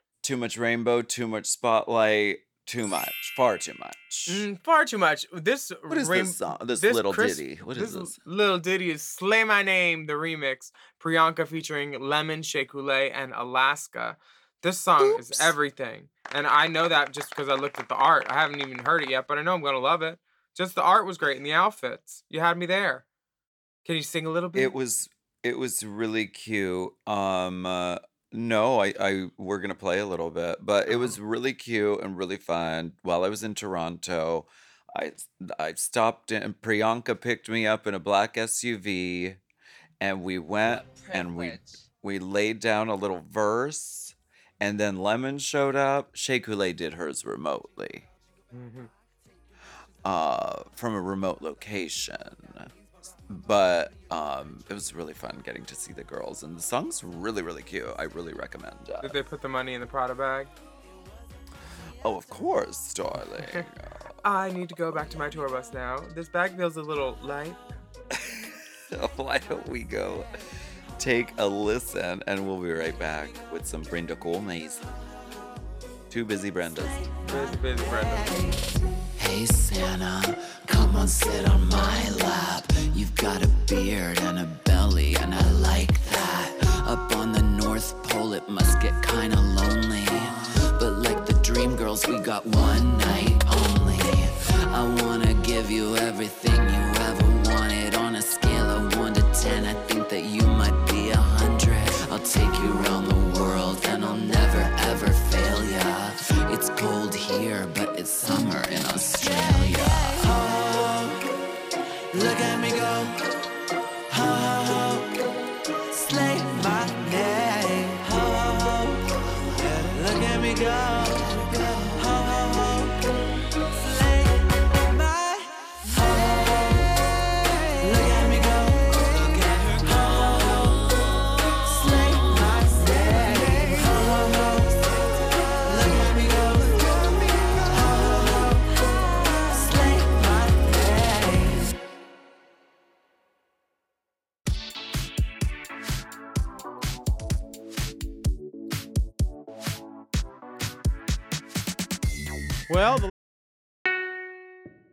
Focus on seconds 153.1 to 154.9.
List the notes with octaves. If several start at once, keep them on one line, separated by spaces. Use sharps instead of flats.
F#4